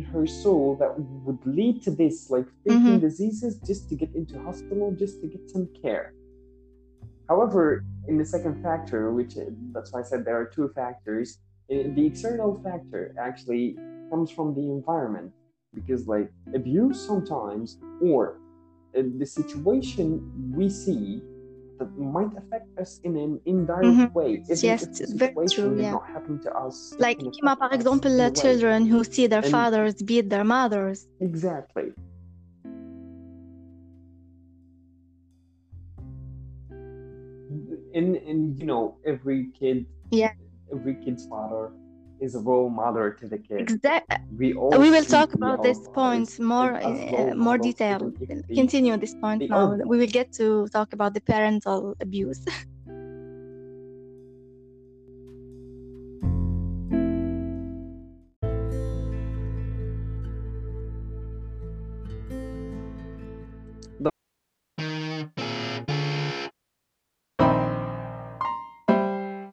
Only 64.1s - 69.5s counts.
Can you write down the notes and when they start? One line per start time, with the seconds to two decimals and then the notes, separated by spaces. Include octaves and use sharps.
64.79 D#3
65.38 A#2 C4 G#4
65.88 D3 F4 G#4
67.39 A#1 D#3 C4 D#4 E5 B5
68.41 A#5 C6
68.88 G3 C5 E5 B5